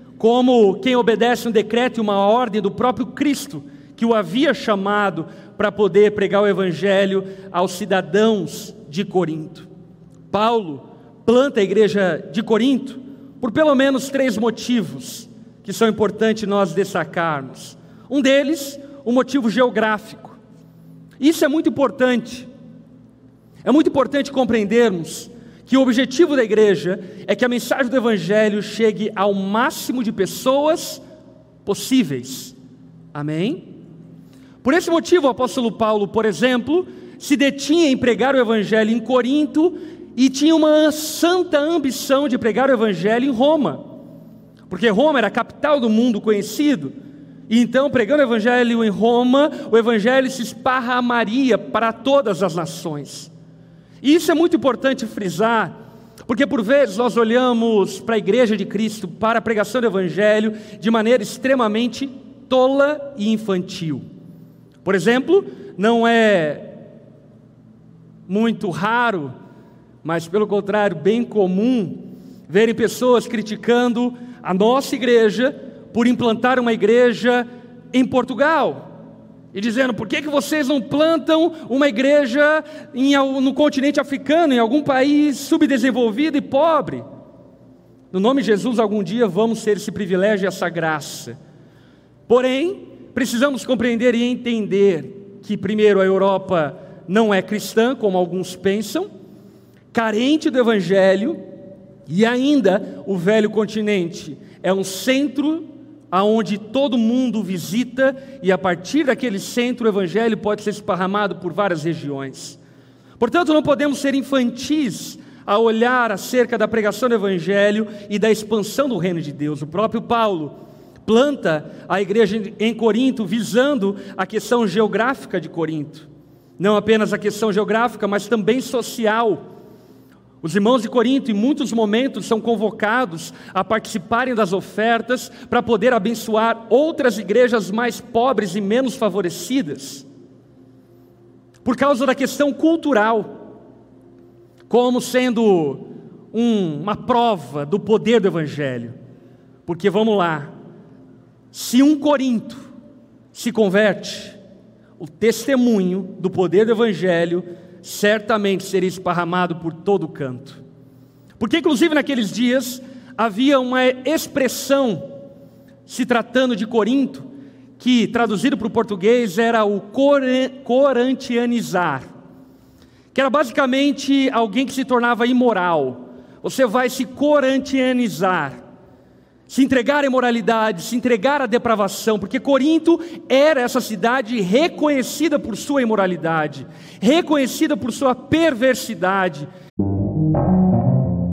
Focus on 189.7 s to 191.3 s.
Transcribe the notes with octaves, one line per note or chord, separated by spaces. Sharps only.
G2
G#1
D#3
F1
F#3
A#2
C3
F2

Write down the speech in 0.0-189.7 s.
como quem obedece um decreto e uma ordem do próprio Cristo, que o havia chamado para poder pregar o Evangelho aos cidadãos de Corinto. Paulo planta a igreja de Corinto por pelo menos três motivos que são importantes nós destacarmos. Um deles, o um motivo geográfico. Isso é muito importante. É muito importante compreendermos que o objetivo da igreja é que a mensagem do Evangelho chegue ao máximo de pessoas possíveis. Amém? Por esse motivo, o apóstolo Paulo, por exemplo, se detinha em pregar o Evangelho em Corinto e tinha uma santa ambição de pregar o Evangelho em Roma. porque Roma era a capital do mundo conhecido. E então, pregando o evangelho em Roma, o evangelho se esparramaria para todas as nações. E isso é muito importante frisar, porque por vezes nós olhamos para a igreja de Cristo, para a pregação do evangelho, de maneira extremamente tola e infantil. Por exemplo, não é muito raro, mas pelo contrário, bem comum, verem pessoas criticando a nossa igreja por implantar uma igreja em Portugal. E dizendo, por que, que vocês não plantam uma igreja em, no continente africano, em algum país subdesenvolvido e pobre? No nome de Jesus, algum dia vamos ter esse privilégio e essa graça. Porém, precisamos compreender e entender que, primeiro, a Europa não é cristã, como alguns pensam, carente do Evangelho, e ainda o velho continente é um centro aonde todo mundo visita, e a partir daquele centro o Evangelho pode ser esparramado por várias regiões. Portanto, não podemos ser infantis a olhar acerca da pregação do Evangelho e da expansão do reino de Deus. O próprio Paulo planta a igreja em Corinto visando a questão geográfica de Corinto. Não apenas a questão geográfica, mas também social. Os irmãos de Corinto, em muitos momentos, são convocados a participarem das ofertas para poder abençoar outras igrejas mais pobres e menos favorecidas, por causa da questão cultural, como sendo um, uma prova do poder do Evangelho. Porque vamos lá, se um Corinto se converte, o testemunho do poder do Evangelho certamente seria esparramado por todo canto. Porque, inclusive, naqueles dias havia uma expressão, se tratando de Corinto, que traduzido para o português era o corantianizar, que era basicamente alguém que se tornava imoral. Você vai se corantianizar se entregar à imoralidade, se entregar à depravação, porque Corinto era essa cidade reconhecida por sua imoralidade, reconhecida por sua perversidade,